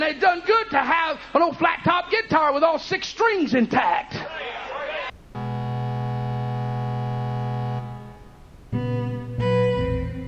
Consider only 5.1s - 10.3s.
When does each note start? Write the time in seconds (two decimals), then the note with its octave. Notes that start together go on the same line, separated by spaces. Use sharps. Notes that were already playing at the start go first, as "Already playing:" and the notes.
5.35 B2 G#3
8.72 A#2 C#3 G3 B3
9.38 A#2 F#3 B4
9.77 A1 E2 C4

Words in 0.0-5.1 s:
They'd done good to have an old flat top guitar with all six strings intact.